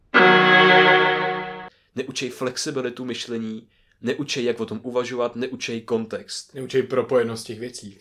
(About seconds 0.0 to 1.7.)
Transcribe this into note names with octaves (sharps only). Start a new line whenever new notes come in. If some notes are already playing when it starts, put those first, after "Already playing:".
D#3 F#3